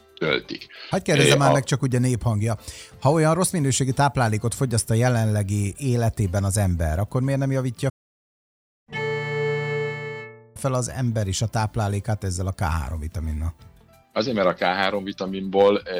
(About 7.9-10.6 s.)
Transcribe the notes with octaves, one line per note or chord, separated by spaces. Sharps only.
A#2 D3 A4